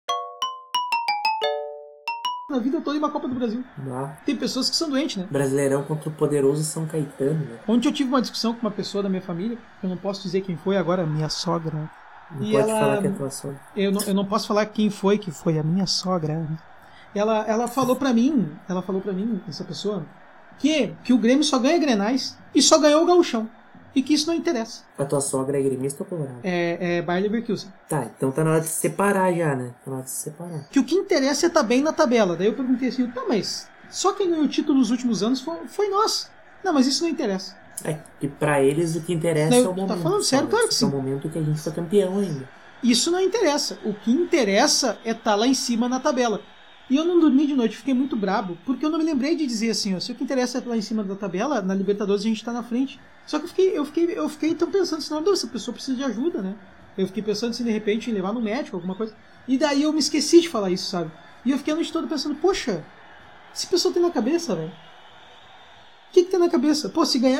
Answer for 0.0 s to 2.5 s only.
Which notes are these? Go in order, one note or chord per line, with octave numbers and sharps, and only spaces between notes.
B4 D5 F5 C#6
C6
B5
A#5
G#5
A5
A4 D5 F#5
A#5
B5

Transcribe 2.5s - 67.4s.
na vida toda e uma Copa do Brasil. Tem pessoas que são doentes, né? Brasileirão contra o poderoso São Caetano, né? Ontem eu tive uma discussão com uma pessoa da minha família, que eu não posso dizer quem foi agora, minha sogra. Não E pode ela- falar que é tua sogra. Eu não, eu não posso falar quem foi que foi a minha sogra. Ela, ela falou pra mim, ela falou para mim, essa pessoa, que, que o Grêmio só ganha Grenais e só ganhou o Gauchão. e que isso não interessa. A tua sogra é gremista ou colorado? É, é Bayer Leverkusen. Tá, então tá na hora de se separar já, né? Tá na hora de se separar. Que o que interessa é estar bem na tabela. Daí eu perguntei assim, tá, mas só quem ganhou o título nos últimos anos foi, foi nós. Não, mas isso não interessa. É que pra eles o que interessa Não, é o tá momento. falando sério? Claro que Esse É o sim. momento que a gente foi campeão ainda. Isso não interessa. O que interessa é estar lá em cima na tabela. E eu não dormi de noite, fiquei muito brabo, porque eu não me lembrei de dizer assim, ó, se o que interessa é estar lá em cima da tabela, na Libertadores a gente tá na frente. Só que eu fiquei, eu fiquei, eu fiquei então pensando assim, não, essa pessoa precisa de ajuda, né? Eu fiquei pensando assim, de repente, levar no médico, alguma coisa. E daí eu me esqueci de falar isso, sabe? E eu fiquei a noite toda pensando, poxa, esse pessoa tem na cabeça, velho. O que, que tem na cabeça? Pô, se ganhar